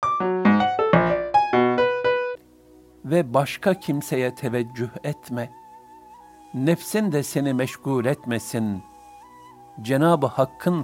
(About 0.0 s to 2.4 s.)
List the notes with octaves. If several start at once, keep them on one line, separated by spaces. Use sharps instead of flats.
D6
F#3
G#2
F#5
A4
A#1
D5
G#5
B2
B4
B4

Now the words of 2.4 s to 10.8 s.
ve başka kimseye teveccüh etme. Nefsin de seni meşgul etmesin. Cenab-ı Hakk'ın